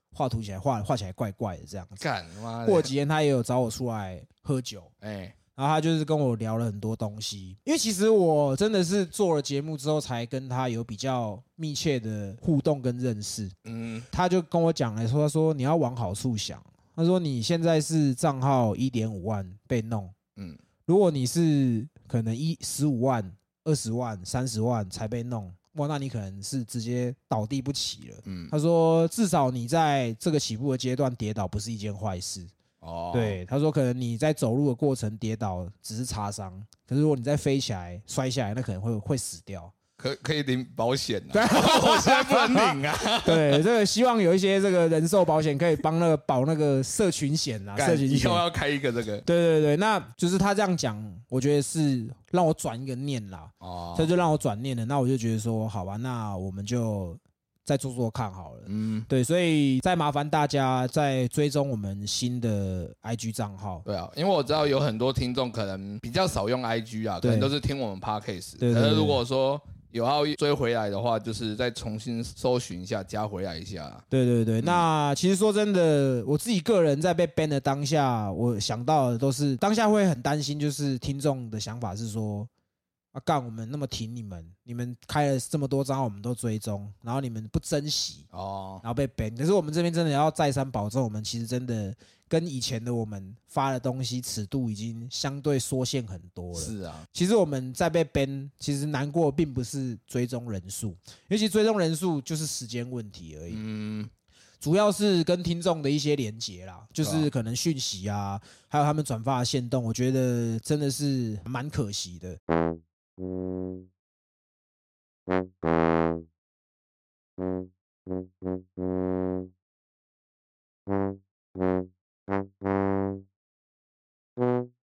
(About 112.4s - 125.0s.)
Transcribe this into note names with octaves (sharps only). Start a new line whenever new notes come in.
E2
F#2
F#2
E2
F#2
F#2
F#2
F#2
G2
F#2
G2
G2
B2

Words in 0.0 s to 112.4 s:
画图起来画画起来怪怪的这样子。干妈的过几天他也有找我出来喝酒，哎，然后他就是跟我聊了很多东西。因为其实我真的是做了节目之后，才跟他有比较密切的互动跟认识。嗯，他就跟我讲了说，他说你要往好处想，他说你现在是账号一点五万被弄，嗯，如果你是可能一十五万、二十万、三十万才被弄，哇，那你可能是直接倒地不起了。嗯，他说，至少你在这个起步的阶段跌倒不是一件坏事。哦，，对，他说可能你在走路的过程跌倒只是擦伤，可是如果你再飞起来摔下来，那可能会会死掉。可可以领保险啊，我现在不能领啊， 对，这个希望有一些这个人寿保险可以帮那个保那个社群险啊，社群险。以后要开一个这个对对对，那就是他这样讲，我觉得是让我转一个念啦，哦，这就让我转念了。那我就觉得说，好吧，那我们就再做做看好了。嗯，对，所以再麻烦大家再追踪我们新的 IG 账号。对啊，因为我知道有很多听众可能比较少用 IG 啊，可对能都是听我们 Podcast。对可是如果说有要追回来的话，就是再重新搜寻一下，加回来一下。对对对，那其实说真的，我自己个人在被 ban 的当下，我想到的都是当下会很担心，就是听众的想法是说，啊干，我们那么挺你们，你们开了这么多张，我们都追踪，然后你们不珍惜，哦，然后被 ban。可是我们这边真的要再三保证，我们其实真的跟以前的我们发的东西尺度已经相对缩限很多了。是啊，其实我们在被 ban，其实难过并不是追踪人数，尤其追踪人数就是时间问题而已。嗯，主要是跟听众的一些连接啦，就是可能讯息啊，还有他们转发的线动，我觉得真的是蛮可惜的。